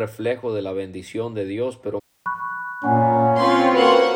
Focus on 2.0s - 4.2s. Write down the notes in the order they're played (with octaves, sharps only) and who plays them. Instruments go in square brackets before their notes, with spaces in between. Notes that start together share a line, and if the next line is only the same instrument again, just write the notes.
[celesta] B5 C#6 F#6
[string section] A#2 [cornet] C#4 [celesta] F#5 G#5
[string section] C4 F4 C#5 [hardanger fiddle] B4 C6
[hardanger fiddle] A#3 F#5 [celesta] F#4 F#7 [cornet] B4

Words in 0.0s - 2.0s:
reflejo de la bendición de Dios, pero